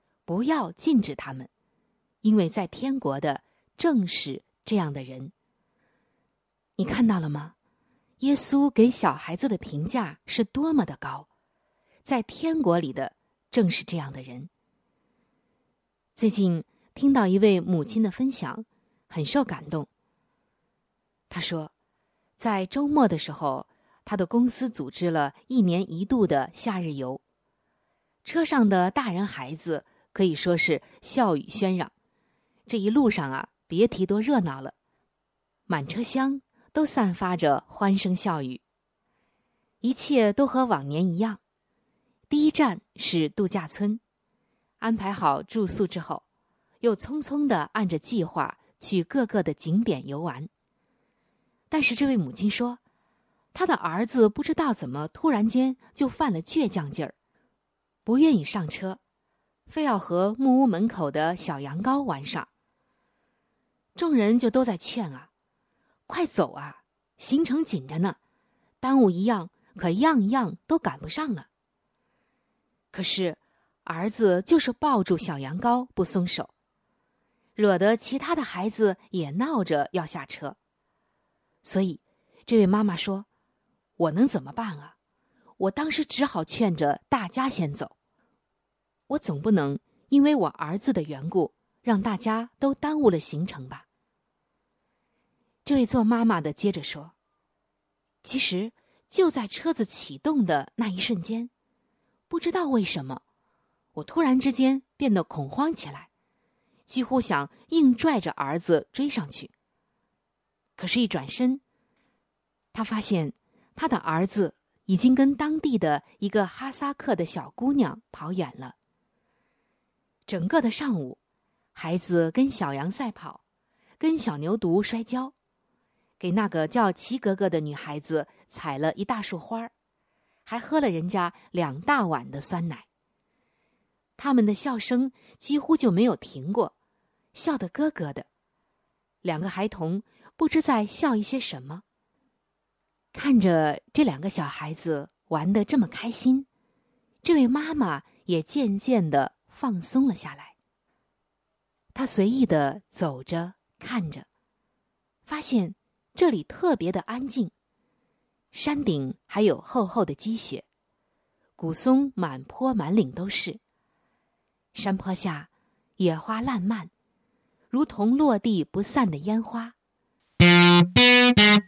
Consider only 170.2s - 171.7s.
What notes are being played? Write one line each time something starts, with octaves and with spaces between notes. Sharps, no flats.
F3
B3
G#3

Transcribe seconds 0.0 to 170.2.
不要禁止他们，因为在天国的正是这样的人。”你看到了吗？耶稣给小孩子的评价是多么的高，在天国里的。正是这样的人。最近听到一位母亲的分享，很受感动。她说，在周末的时候，她的公司组织了一年一度的夏日游，车上的大人孩子可以说是笑语喧嚷。这一路上啊，别提多热闹了，满车厢都散发着欢声笑语，一切都和往年一样。第一站是度假村，安排好住宿之后，又匆匆的按着计划去各个的景点游玩。但是这位母亲说，她的儿子不知道怎么突然间就犯了倔强劲儿，不愿意上车，非要和木屋门口的小羊羔玩耍。众人就都在劝啊，快走啊，行程紧着呢，耽误一样可样样都赶不上了。可是，儿子就是抱住小羊羔不松手，惹得其他的孩子也闹着要下车。所以，这位妈妈说：“我能怎么办啊？我当时只好劝着大家先走。我总不能因为我儿子的缘故，让大家都耽误了行程吧？”这位做妈妈的接着说：“其实就在车子启动的那一瞬间。”不知道为什么，我突然之间变得恐慌起来，几乎想硬拽着儿子追上去。可是，一转身，他发现他的儿子已经跟当地的一个哈萨克的小姑娘跑远了。整个的上午，孩子跟小羊赛跑，跟小牛犊摔跤，给那个叫齐格格的女孩子采了一大束花儿。还喝了人家两大碗的酸奶。他们的笑声几乎就没有停过，笑得咯咯的。两个孩童不知在笑一些什么。看着这两个小孩子玩得这么开心，这位妈妈也渐渐的放松了下来。她随意的走着，看着，发现这里特别的安静。山顶还有厚厚的积雪，古松满坡满岭都是。山坡下，野花烂漫，如同落地不散的烟花。